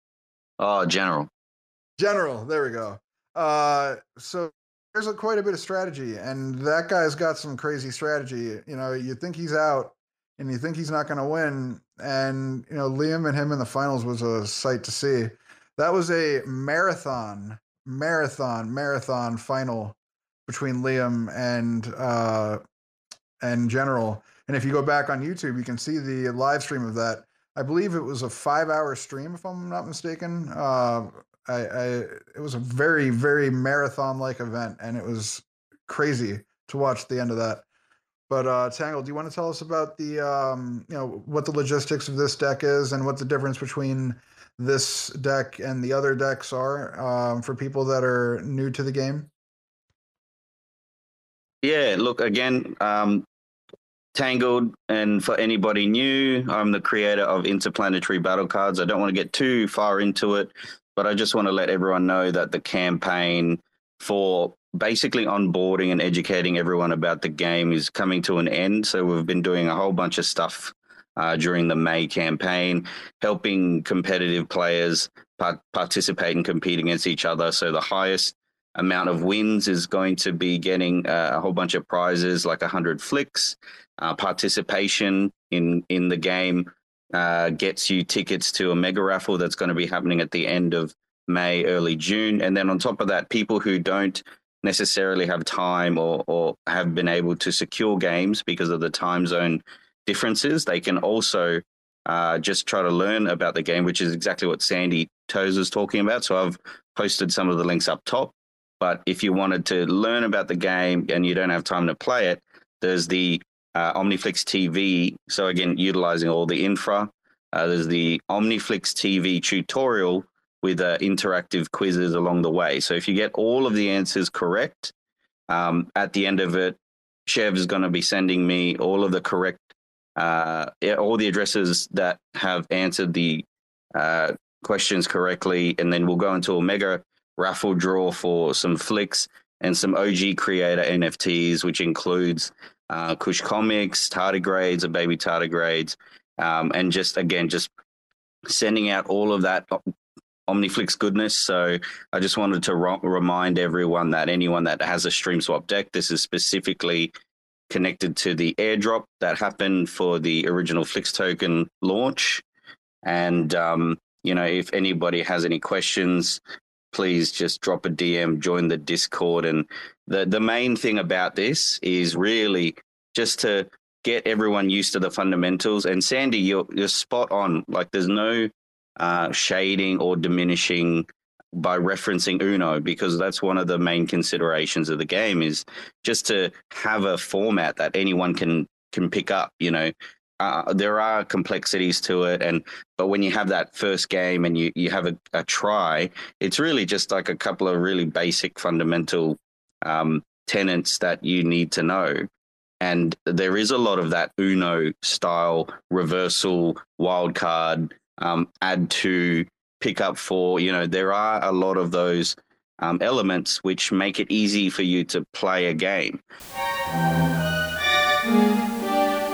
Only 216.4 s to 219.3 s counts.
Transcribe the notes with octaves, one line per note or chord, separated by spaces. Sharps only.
C#5 G5 A#5
E2 C3 G5
D#5 F#6
D5 F#5 D6 A6 A#6
G#3 A#3 G#4
D4 G4 D5